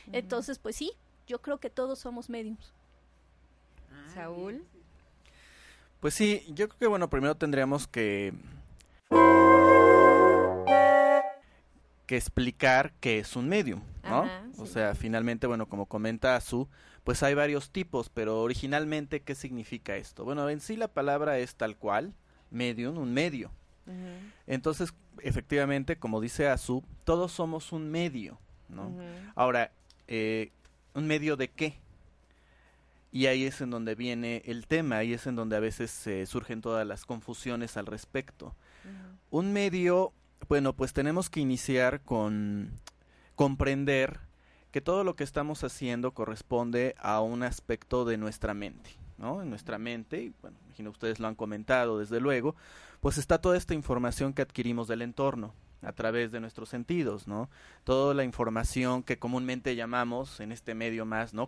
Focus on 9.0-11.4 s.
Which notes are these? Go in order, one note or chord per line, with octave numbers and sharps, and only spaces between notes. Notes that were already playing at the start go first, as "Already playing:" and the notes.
F#2 E4 C5 B5 C6
C#4 D5 G5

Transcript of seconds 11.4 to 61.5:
que explicar qué es un medium, ¿no? O sea, finalmente, bueno, como comenta Su, pues hay varios tipos, pero originalmente, ¿qué significa esto? Bueno, en sí la palabra es tal cual, medium, un medio. Entonces, efectivamente, como dice Azu, todos somos un medio, ¿no? Ahora, eh, ¿un medio de qué? Y ahí es en donde viene el tema, ahí es en donde a veces surgen todas las confusiones al respecto. Un medio, bueno, pues tenemos que iniciar con comprender que todo lo que estamos haciendo corresponde a un aspecto de nuestra mente, ¿no? En nuestra mente, y bueno, imagino ustedes lo han comentado desde luego, pues está toda esta información que adquirimos del entorno a través de nuestros sentidos, ¿no? Toda la información que comúnmente llamamos en este medio más, ¿no?